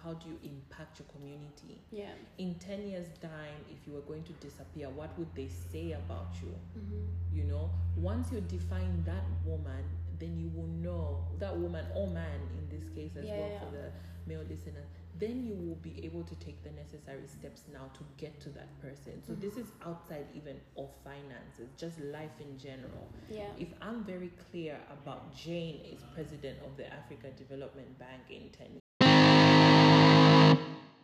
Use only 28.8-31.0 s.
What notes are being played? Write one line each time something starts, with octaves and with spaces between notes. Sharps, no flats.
D#3 C4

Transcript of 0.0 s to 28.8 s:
How do you impact your community? Yeah. in 10 years time if you were going to disappear what would they say about you you know once you define that woman then you will know that woman or man in this case as Yeah, well yeah, for the male listener then you will be able to take the necessary steps now to get to that person so this mm-hmm. is outside even of finances just life in general Yeah. if i'm very clear about jane is president of the africa development bank in 10